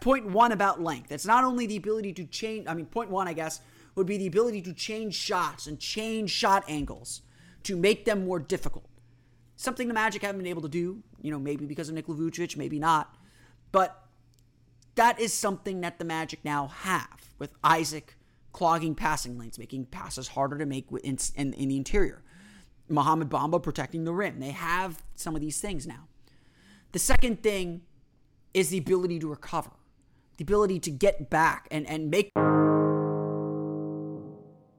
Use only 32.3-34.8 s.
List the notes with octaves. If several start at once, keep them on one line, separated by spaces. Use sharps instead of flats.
G#2 D#3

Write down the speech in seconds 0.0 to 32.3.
point one about length. It's not only the ability to change, I mean, point one, I guess, would be the ability to change shots and change shot angles to make them more difficult. Something the Magic haven't been able to do, you know, maybe because of Nikola Vucevic, maybe not. But that is something that the Magic now have with Isaac clogging passing lanes, making passes harder to make in, in, in the interior. Mohamed Bamba protecting the rim. They have some of these things now. The second thing is the ability to recover, the ability to get back and, and make